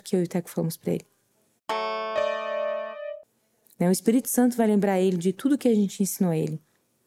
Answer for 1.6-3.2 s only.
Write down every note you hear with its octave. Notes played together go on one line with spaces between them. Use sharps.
F#3 A3
D5 D#5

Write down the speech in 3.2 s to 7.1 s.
Né? O Espírito Santo vai lembrar ele de tudo que a gente ensinou a ele.